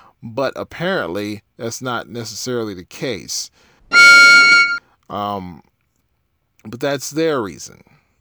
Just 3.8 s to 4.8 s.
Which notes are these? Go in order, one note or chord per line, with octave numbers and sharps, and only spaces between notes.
F6 C#7